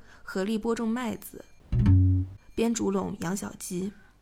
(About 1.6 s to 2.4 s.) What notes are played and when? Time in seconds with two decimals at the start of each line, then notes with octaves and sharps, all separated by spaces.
1.72 B2
1.79 G#3
1.86 F#2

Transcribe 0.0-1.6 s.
合力播种麦子，